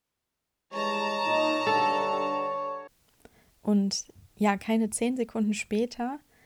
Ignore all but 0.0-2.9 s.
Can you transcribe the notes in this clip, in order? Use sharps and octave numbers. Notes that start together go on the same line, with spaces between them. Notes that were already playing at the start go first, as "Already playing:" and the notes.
E3 G3 G#3 C#5 A5 A#5
A#2 D#4
G2 D3 G3 A4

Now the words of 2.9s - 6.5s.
Und ja, keine zehn Sekunden später